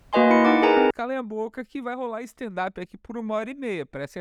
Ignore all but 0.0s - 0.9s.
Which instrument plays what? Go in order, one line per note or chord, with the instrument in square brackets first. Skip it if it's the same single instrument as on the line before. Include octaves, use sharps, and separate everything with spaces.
[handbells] A#3 F#4 B4 D#5 G#5 C6
E4 C#7
D#4 F#5 D6
G#4 A#4 B4 G#5 A#5
C4